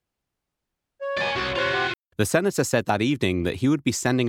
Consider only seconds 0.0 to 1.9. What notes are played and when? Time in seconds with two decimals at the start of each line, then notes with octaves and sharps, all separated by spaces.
1.01 C#5
1.17 A#2 F#3 D5 G#5
1.36 C2 F#4
1.56 C3 F4 F#4 C5
1.72 G4 F#5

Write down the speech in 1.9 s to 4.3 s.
The senator said that evening that he would be sending